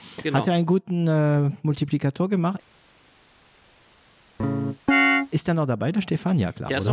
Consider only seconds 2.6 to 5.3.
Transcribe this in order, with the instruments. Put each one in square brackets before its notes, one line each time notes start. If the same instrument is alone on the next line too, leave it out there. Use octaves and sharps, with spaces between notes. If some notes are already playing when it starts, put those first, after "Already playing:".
[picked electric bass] A2 C#3
[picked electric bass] C#4 [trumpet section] F#4 F5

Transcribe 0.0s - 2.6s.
Genau. Hat er einen guten äh, Multiplikator gemacht?